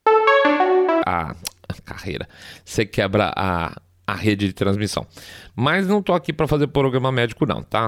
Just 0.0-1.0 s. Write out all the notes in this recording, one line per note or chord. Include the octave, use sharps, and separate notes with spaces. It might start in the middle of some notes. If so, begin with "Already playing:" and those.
A4
C#5
D4
F#4
E4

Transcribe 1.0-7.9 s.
A, a carreira. Você quebra a, a rede de transmissão. Mas não estou aqui para fazer programa médico não, tá?